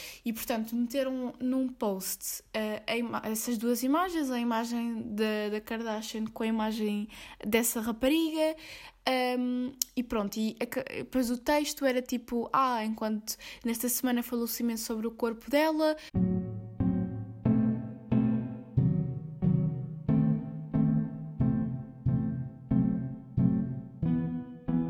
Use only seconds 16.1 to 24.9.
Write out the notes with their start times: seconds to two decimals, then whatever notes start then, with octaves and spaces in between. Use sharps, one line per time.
16.14 A2 F#3 C4
16.80 A2 F#3 C4
17.45 B2 A3 C4
18.11 B2 A3 C4
18.77 C3 D#3 F#3
19.42 C3 D#3 F#3
20.08 D#3 A3 C4
20.74 D#3 A3 C4
21.39 C3 E3 A3 C4
22.05 C3 E3 A3 C4
22.71 C3 F#3 A3 C4
23.37 C3 F#3 A3 C4
24.02 E3 B3
24.68 E3 B3